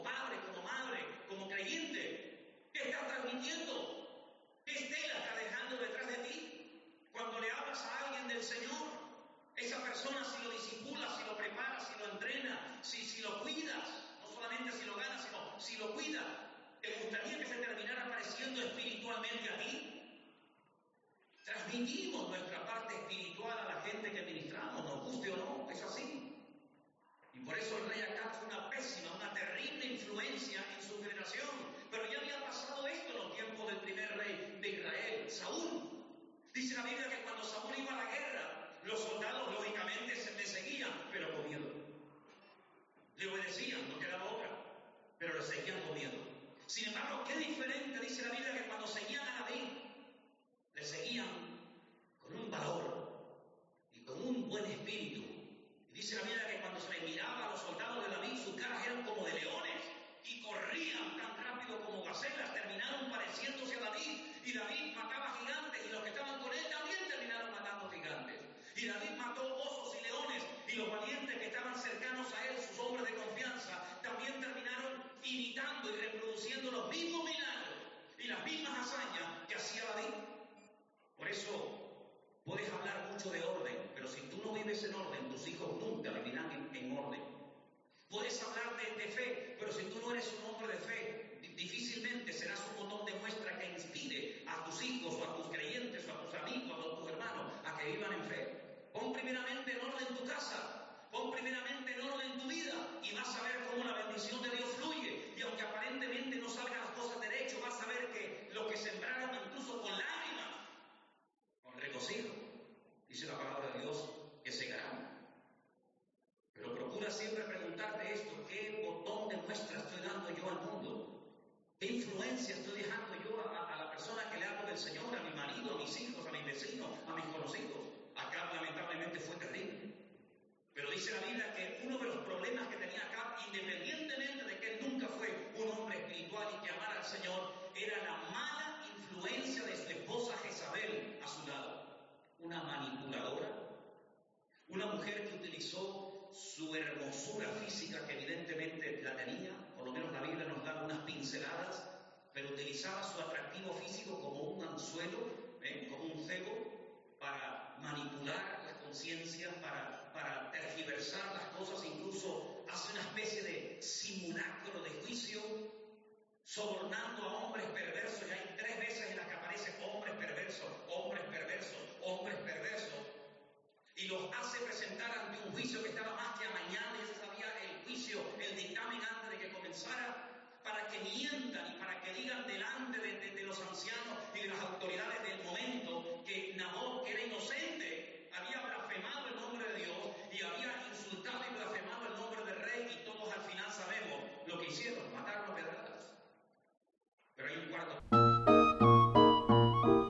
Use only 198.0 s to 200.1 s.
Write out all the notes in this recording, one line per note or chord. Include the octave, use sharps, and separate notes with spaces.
A#2 E6
A#3 D#4 G#4 D#6
A#2 C#6 D#6
A#3 D#4 G#4 B5
A#2 B5 C#6
C#6
A#3 E4 G4 D#6